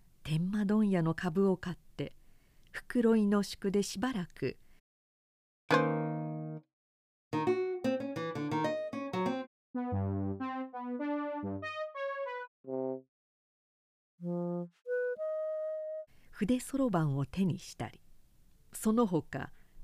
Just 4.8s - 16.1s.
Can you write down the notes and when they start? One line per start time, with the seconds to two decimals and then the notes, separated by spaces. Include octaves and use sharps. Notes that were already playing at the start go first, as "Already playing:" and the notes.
5.71 D#3 A#3 C#4 B4 C5
7.33 D#3
7.47 F#4
7.84 C4
8.00 C#4
8.16 E3
8.35 D3
8.51 D#3
8.64 D#5
8.93 C#4
9.13 F#3
9.26 C4
9.74 B3
9.92 G2
10.40 C4
10.73 B3
10.99 D4
11.43 G2
11.62 D#5
11.94 C#5
12.25 B4
12.67 C3
14.20 F3
14.87 B4
15.18 D#5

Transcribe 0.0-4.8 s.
天満問屋の株を買って袋井の宿でしばらく